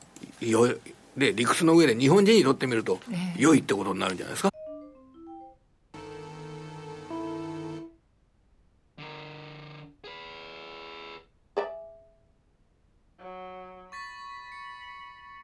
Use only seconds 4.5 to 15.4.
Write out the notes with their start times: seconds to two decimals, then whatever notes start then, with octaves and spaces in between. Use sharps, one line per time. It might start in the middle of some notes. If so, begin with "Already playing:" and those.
4.53 D#5
4.67 D4
4.81 C5
4.95 C4
5.14 E4
5.27 G5
5.41 C5
5.94 G1 D#3 A4
7.11 E4
8.99 D3 A#4
10.04 G#4 B4
11.57 G#4 D5 E5
13.19 F#3
13.92 B5 C#6 A6 B6
14.52 C#7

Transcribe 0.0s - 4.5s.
よ、で、理屈の上で日本人にとってみると、良いってことになるんじゃないですか。